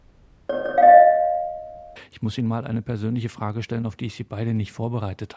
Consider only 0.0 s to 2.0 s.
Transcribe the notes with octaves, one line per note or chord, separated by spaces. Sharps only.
C#5
C#5
F5
D#5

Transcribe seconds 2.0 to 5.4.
Ich muss Ihnen mal eine persönliche Frage stellen, auf die ich Sie beide nicht vorbereitet